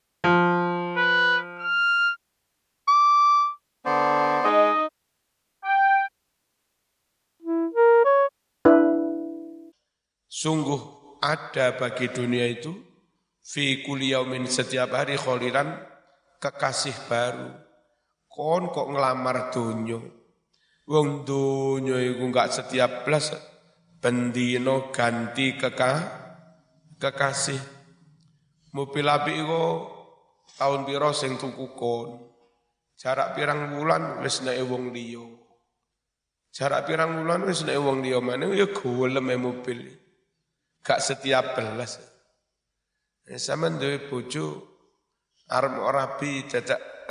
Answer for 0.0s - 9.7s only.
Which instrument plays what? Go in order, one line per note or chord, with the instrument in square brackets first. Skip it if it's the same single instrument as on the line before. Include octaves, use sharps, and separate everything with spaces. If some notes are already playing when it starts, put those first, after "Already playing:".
[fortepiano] F3
[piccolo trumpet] B4
F6
[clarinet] D6
[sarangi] D3 [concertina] B3 C5 D5
[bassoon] G#3 [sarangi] D#4 [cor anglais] D#5
[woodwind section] G5
[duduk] E4
A#4
C#5
[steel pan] D4 E4 B4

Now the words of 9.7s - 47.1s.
Sungguh ada bagi dunia itu, fi kuliyaumin setiap hari kholiran kekasih baru. Kon kok ngelamar dunia, wong dunia itu enggak setiap belas, bendino ganti kekah, kekasih Mobil api itu tahun piro sing tuku kon. Jarak pirang bulan wis nek wong liya. Jarak pirang bulan wis nek wong liya mana ya golem mobil. Gak setiap belas. Eh, sama duwe bojo arep rabi dadak